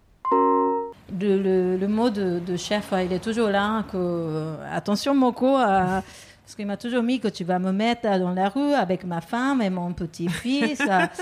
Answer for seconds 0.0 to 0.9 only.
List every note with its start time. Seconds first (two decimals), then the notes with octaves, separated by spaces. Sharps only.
0.25 C6
0.31 C#4 F#4 A#4 A#5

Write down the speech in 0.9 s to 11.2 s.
Le, le, mot de, chef, il est toujours là. Que, attention, Moko. Euh, parce qu'il m'a toujours mis que tu vas me mettre dans la rue avec ma femme et mon petit-fils.